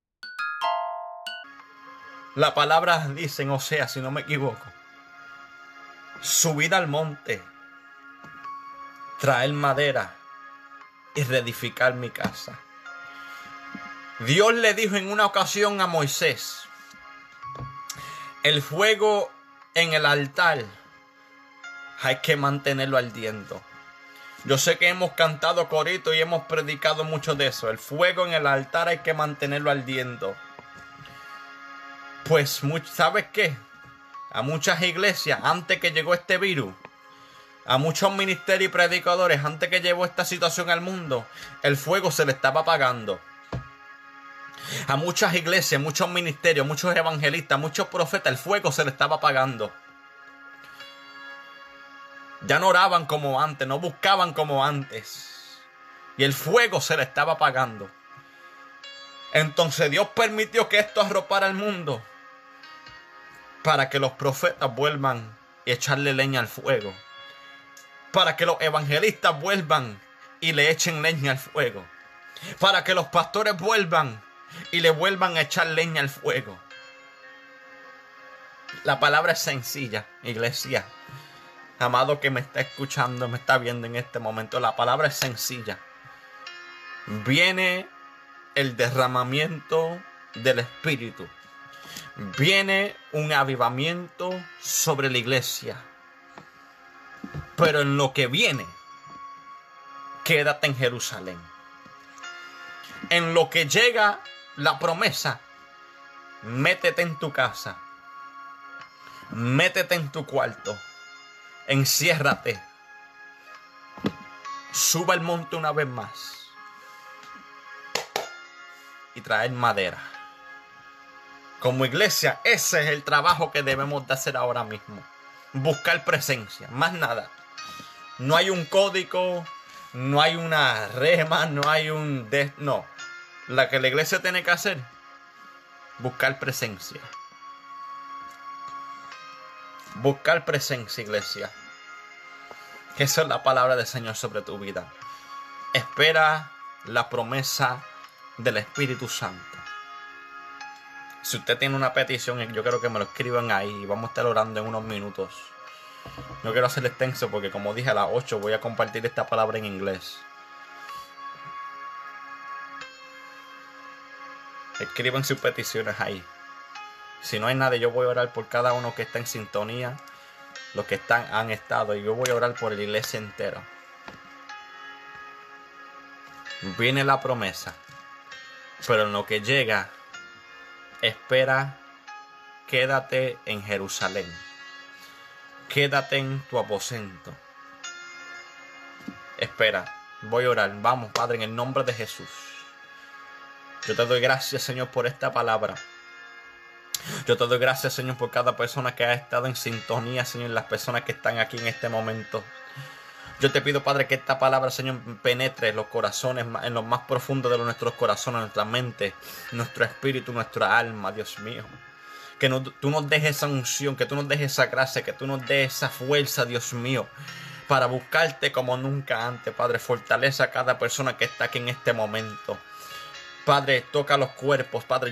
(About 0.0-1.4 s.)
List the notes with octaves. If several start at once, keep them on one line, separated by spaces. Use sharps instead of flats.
F#6
D#6 F6 G#6 D#7
E5 F5 A5 A#5 C6
F#6 F7 F#7